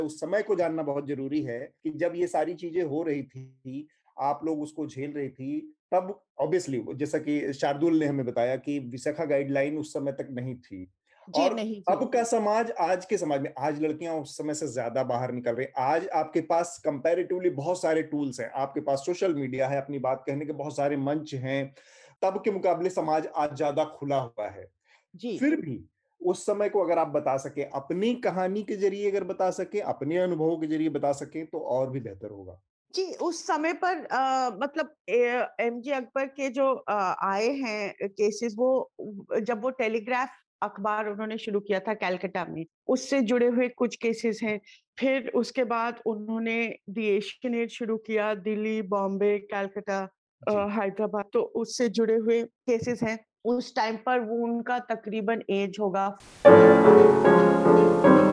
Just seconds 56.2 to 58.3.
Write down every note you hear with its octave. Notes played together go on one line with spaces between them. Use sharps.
A2 F3 A3 C#4 D5
C#3 F#3 A3
F3 G#3 C#4 C#5
C#3 F3 A3 D4
D#3 G3 C4 C#5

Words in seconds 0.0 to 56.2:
उस समय को जानना बहुत ज़रूरी है कि जब ये सारी चीज़ें हो रही थी आप लोग उसको झेल रही थी तब ऑब्वियसली जैसा कि शार्दुल ने हमें बताया कि विशाखा गाइडलाइन उस समय तक नहीं थी। और नहीं अब का समाज आज के समाज में आज लड़कियाँ उस समय से ज़्यादा बाहर निकल रही आज आपके पास कंपैरेटिवली बहुत सारे टूल्स हैं। आपके पास सोशल मीडिया है अपनी बात कहने के बहुत सारे मंच हैं। तब के मुकाबले समाज आज ज़्यादा खुला हुआ है। जी। फिर भी उस समय को अगर आप बता सके अपनी कहानी के ज़रिए अगर बता सके अपने अनुभवों के ज़रिए बता सके तो और भी बेहतर होगा। जी उस समय पर आ, मतलब एम जी अकबर के जो आ, आए हैं केसेस वो जब वो टेलीग्राफ अखबार उन्होंने शुरू किया था कैलकाटा में उससे जुड़े हुए कुछ केसेस हैं। फिर उसके बाद उन्होंने दी एशियन एड शुरू किया दिल्ली बॉम्बे कैलकाटा हैदराबाद तो उससे जुड़े हुए केसेस हैं। उस टाइम पर वो उनका तकरीबन एज होगा